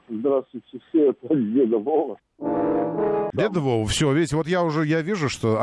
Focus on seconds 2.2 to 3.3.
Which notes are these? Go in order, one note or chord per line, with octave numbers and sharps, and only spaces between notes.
A#2 C#3 E3 A#3 D4 D#4
D3 E3 G#3 G#4 A4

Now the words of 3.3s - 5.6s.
Сам. Деда Вова, все, видите, вот я уже, я вижу, что...